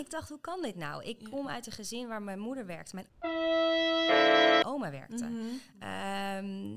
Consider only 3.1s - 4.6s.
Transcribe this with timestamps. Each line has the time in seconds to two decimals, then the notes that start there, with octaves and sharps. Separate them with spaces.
3.23 E4 E5
4.08 D3 F3 A#3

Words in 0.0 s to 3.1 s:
ik dacht, hoe kan dit nou? Ik kom uit een gezin waar mijn moeder werkte, mijn